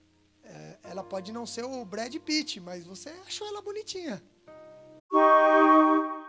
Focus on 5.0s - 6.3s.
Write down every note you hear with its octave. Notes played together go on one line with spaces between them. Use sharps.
D#4 G4 C#6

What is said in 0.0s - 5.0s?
É, ela pode não ser o Brad Pitt, mas você achou ela bonitinha.